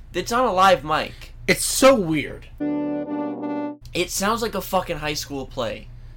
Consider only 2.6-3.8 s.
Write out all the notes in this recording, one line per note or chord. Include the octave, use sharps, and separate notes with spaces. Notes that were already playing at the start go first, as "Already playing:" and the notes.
Already playing: D2 D3 F#3 B3 D4
B2 G3 A#3 C#4 D4
D4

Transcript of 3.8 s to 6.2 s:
It sounds like a fucking high school play